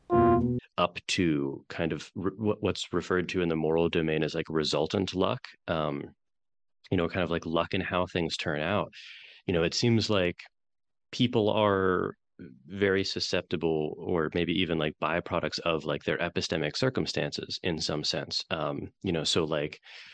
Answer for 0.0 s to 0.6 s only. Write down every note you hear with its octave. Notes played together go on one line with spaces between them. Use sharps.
F#1 E2 B2 F4
B2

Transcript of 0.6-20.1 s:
up to kind of re- what's referred to in the moral domain as like resultant luck. Um, you know, kind of like luck in how things turn out. You know, it seems like people are very susceptible or maybe even like byproducts of like their epistemic circumstances in some sense um you know so like